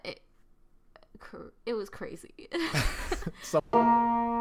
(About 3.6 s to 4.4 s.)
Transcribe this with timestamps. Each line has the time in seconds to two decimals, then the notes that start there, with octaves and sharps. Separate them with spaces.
3.73 A#3